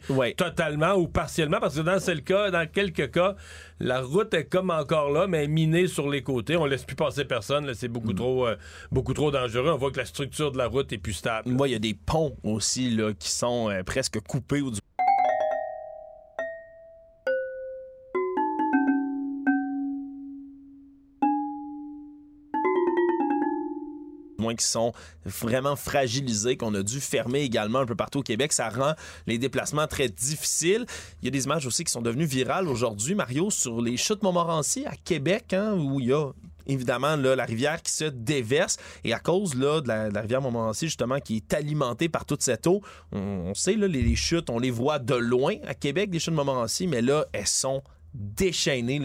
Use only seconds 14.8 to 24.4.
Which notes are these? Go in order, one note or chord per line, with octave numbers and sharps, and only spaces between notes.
F#5
G5
F#5
D#5
E5
D#5
E5
E5
C5
F#4
D#4
D#4
C#4
C#4
C#4
D4
D#4
F#4
F4
E4
F4
E4
D4
D4
D#4